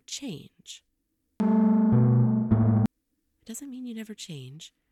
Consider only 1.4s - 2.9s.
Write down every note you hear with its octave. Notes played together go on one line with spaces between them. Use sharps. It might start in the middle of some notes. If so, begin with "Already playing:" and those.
Already playing: G3 A3
B2
A2 G#3 A#3